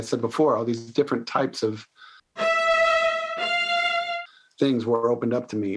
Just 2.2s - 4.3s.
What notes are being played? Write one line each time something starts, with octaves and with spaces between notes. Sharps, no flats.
E5
F5